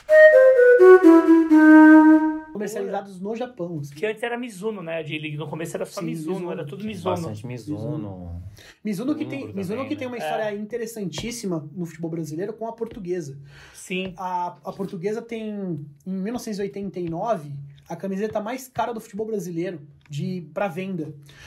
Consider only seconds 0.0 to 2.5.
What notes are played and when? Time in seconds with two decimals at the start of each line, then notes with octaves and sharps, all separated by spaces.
0.10 D#5
0.33 C5
0.56 B4
0.79 F#4
1.03 E4
1.26 E4
1.50 D#4